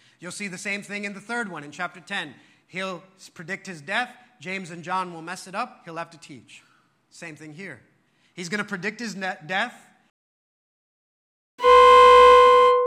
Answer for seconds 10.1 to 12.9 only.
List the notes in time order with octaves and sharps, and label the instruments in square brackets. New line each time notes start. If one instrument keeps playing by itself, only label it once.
[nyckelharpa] B4 C6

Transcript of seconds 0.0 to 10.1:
You'll see the same thing in the third one in chapter 10. He'll predict his death. James and John will mess it up. He'll have to teach. Same thing here. He's going to predict his death.